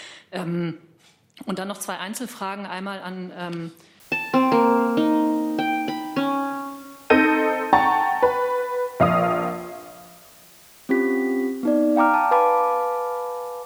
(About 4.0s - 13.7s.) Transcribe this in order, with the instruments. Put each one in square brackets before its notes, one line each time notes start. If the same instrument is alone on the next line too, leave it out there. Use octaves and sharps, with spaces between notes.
[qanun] A5
C4
A#3
D#4
G5
B5
C#4
[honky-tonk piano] C4 D#4 A4 G6 A#6 D#7
F#5 G5 A5 A#5 C#6 A6
B4
A#1 F5 D#6
[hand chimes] C4 C#4 F4 G4 B6
B3 D#4 D5
F5 G5 A#5 D6 F6
A5
B4 F5 G#5 A5 B5 D6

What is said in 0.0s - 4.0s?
Ähm, und dann noch zwei Einzelfragen. Einmal an ähm,